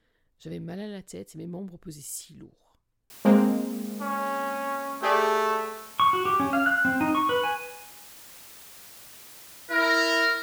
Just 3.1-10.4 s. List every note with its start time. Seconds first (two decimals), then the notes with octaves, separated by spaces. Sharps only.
3.25 G#3 A#3 C4
4.01 C#4
5.03 A3 G4 G#4 D5
6.00 C#6
6.13 F#4
6.25 G4
6.40 C#4
6.53 F5
6.66 F#6
6.85 C4
7.01 D#4
7.15 C#6
7.29 B4
7.44 G#5
9.70 E4 A#4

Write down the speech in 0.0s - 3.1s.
J'avais mal à la tête et mes membres pesaient si lourds.